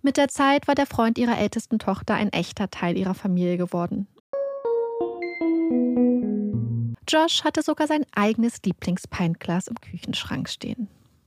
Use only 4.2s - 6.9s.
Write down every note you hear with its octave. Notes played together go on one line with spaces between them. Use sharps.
C#5
A#4
F4
C7
E4
B3
B3
G#3
A#2